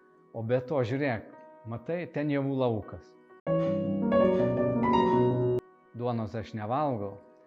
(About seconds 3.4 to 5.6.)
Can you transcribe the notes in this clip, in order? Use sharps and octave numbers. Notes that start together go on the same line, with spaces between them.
E3 C#5
G2
G2
A#3
C#5
F#3 D5
B2 D5
B2 D5
A#3
B5
F#3 A#5
B2
B2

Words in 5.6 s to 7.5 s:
Duonos aš nevalgau,